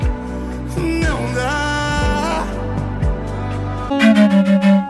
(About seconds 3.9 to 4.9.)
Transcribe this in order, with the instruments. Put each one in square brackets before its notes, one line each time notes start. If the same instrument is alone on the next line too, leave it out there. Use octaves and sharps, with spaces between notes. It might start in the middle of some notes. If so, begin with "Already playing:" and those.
Already playing: [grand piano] C#4
[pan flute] A3
G#3
G3
G3
G3